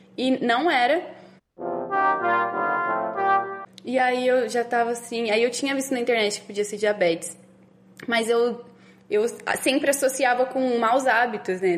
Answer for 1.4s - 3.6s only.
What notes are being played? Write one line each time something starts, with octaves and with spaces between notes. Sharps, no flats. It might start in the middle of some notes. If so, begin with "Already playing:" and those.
E2 C3 F3
F#2 D#3 F#3 A#3 G4
A#2 G3 A#3 F4
D#2 D3 G3 B3 F4
A2 F3 A3 C4
A#2 G3 A#3 G4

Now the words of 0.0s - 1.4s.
E não era.